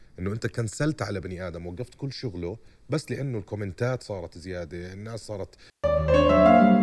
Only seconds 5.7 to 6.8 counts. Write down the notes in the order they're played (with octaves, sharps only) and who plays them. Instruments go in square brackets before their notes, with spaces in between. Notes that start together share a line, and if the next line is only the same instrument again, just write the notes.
[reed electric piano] D#2 [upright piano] D5
[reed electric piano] D#2
[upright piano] C5
[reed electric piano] D4 [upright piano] C#5
[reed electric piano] F#3 [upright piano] E5
[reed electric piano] A#3 [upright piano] F5
[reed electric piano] G3